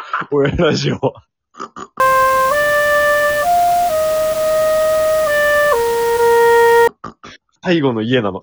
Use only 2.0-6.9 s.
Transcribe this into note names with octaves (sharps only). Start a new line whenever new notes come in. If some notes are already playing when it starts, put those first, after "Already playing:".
Already playing: C5
D5
F5
D#5
D#5
D5
A#4
A#4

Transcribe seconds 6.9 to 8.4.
最後の家なの。